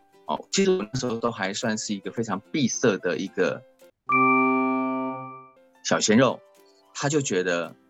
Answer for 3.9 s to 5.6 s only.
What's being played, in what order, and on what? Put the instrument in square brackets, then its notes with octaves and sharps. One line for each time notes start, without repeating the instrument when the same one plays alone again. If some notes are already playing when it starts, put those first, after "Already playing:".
[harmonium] C3 [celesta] D6 D7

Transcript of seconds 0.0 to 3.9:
哦，其实我那时候都还算是一个非常闭塞的一个